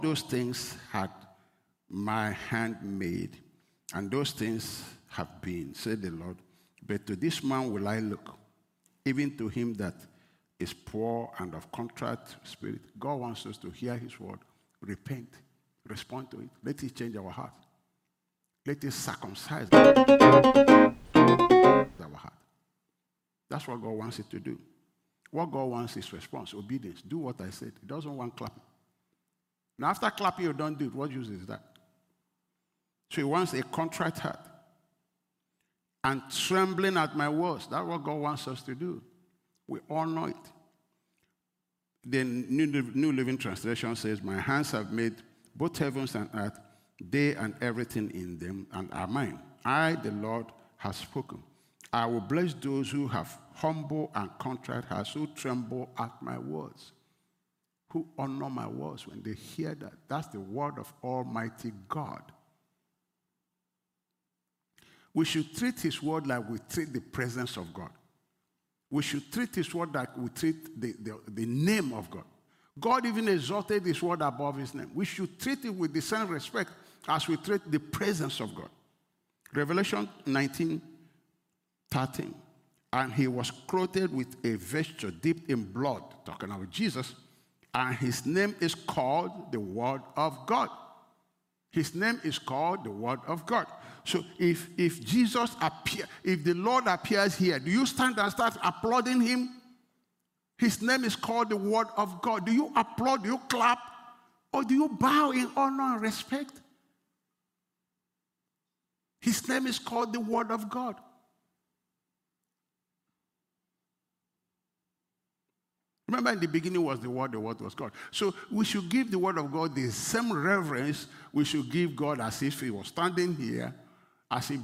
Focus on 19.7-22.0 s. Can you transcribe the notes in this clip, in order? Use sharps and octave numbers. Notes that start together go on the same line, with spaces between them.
D#3 G#3 C4 D#4
C#4
C4
C#4
C3 D#3 G#3 C4 D#4
C#4
C4
C#4
A#2 G#3 C4 D#4
C3 F3 A#3 D#4
F4
F4
F#4
C#3 G#3 C4